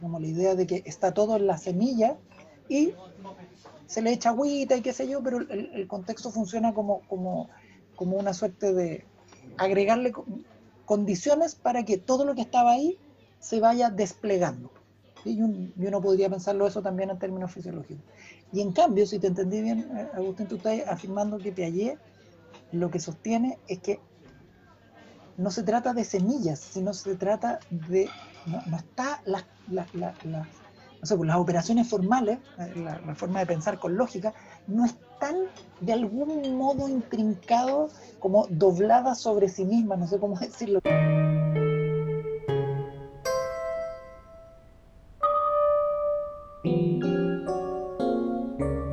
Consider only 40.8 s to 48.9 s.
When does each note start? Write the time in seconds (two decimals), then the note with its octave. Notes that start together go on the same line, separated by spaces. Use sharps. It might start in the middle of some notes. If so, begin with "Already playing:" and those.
40.86 D#3 D#4 D5 D#5
41.56 A4
42.48 C#3 G#4
43.26 C5 E5
45.23 D5 D#6
46.64 D#3 F3 G3 B3
47.01 F3 C#4 G4 F6 G#6
47.46 F#4 C#5 D5
48.00 A#3 C4 F4 G#4 C#5 F5
48.59 C#2 C#3 A#4 C#5 D5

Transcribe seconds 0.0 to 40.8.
como la idea de que está todo en la semilla y se le echa agüita y qué sé yo, pero el, contexto funciona como, como, como, una suerte de agregarle condiciones para que todo lo que estaba ahí se vaya desplegando. Y, uno podría pensarlo eso también en términos fisiológicos. Y en cambio, si te entendí bien, eh, Agustín, tú estás afirmando que Piaget lo que sostiene es que no se trata de semillas, sino se trata de, no, está las, las, no sé, pues las operaciones formales, eh, la, forma de pensar con lógica, no están de algún modo intrincados, como dobladas sobre sí mismas, no sé cómo decirlo,